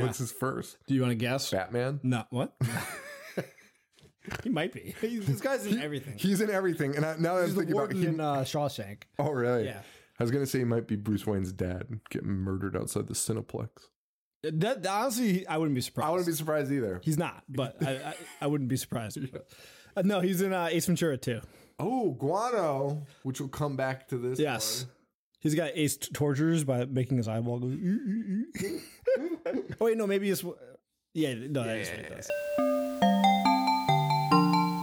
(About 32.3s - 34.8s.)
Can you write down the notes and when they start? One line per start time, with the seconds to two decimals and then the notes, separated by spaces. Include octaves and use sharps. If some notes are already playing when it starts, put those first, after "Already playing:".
Already playing: D5
32.58 C4
33.02 G3 F5
33.24 G5
33.45 C4 A5
33.67 A5
33.89 D3 G5
34.10 A5
34.31 F3 D4 C6
34.53 A5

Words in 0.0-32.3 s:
Yeah. What's his first? Do you want to guess? Batman? No. What? he might be. He- this guy's in everything. He's in everything. And I, now that I'm He's the thinking about in uh, Shawshank. oh, really? Yeah. I was going to say he might be Bruce Wayne's dad getting murdered outside the Cineplex. That, honestly, I wouldn't be surprised. I wouldn't be surprised either. He's not, but I, I, I wouldn't be surprised. Uh, no, he's in uh, Ace Ventura too. Oh, Guano, which will come back to this. Yes. one. He's got Ace tortures by making his eyeball go. oh wait, no, maybe it's Yeah, no, that is what it does.